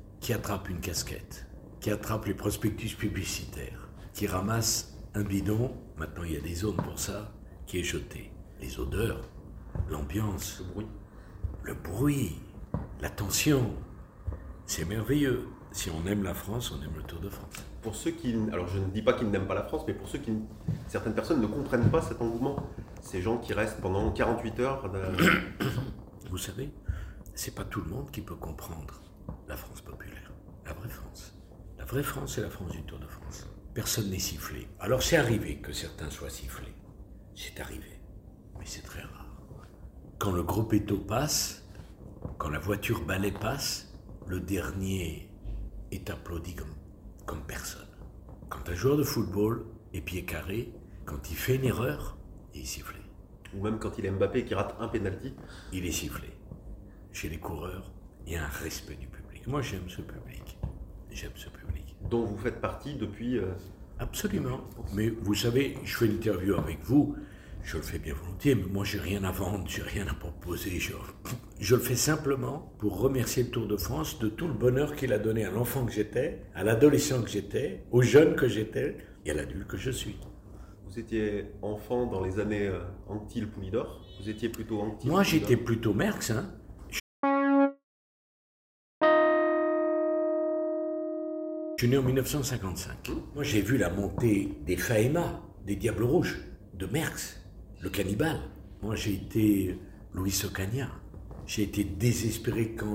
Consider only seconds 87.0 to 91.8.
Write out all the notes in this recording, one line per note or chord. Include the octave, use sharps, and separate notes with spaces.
C#4
D#4 F4 D#5